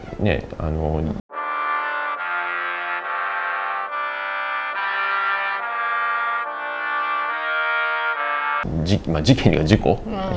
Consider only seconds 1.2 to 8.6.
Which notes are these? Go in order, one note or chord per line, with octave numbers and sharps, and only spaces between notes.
D#2 D3 G3 D4 F4
F2 D3 F3
G2 F3 A3 C4 G4
C3 G3 D4
D2 C3 G3
G2 F3 A#3
A#2 F3 A3 D4
D#3 A#3 D#4 A#4
D3 F3 A#3 D4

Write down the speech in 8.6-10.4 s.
じまあ、事件が事故、うん。